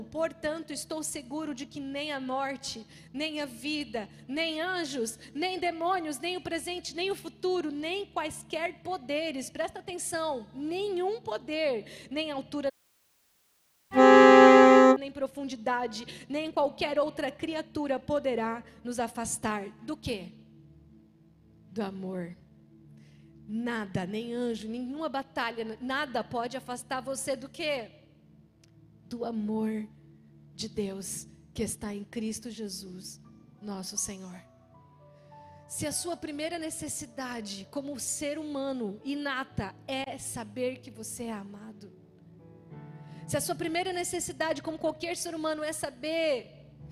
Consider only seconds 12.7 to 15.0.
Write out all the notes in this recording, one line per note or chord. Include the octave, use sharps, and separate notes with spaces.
C4 G4 G#4